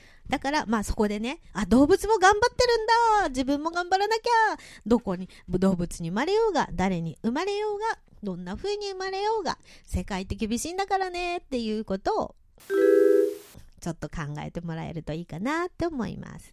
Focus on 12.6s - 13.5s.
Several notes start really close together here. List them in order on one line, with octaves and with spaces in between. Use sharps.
G4 E4 B4 G#4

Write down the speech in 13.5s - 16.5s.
ちょっと考えてもらえるといいかなって思います。